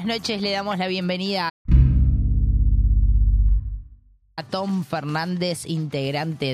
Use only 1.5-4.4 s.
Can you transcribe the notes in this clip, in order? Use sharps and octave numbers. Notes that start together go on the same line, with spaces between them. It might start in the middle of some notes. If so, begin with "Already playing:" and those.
G1 C2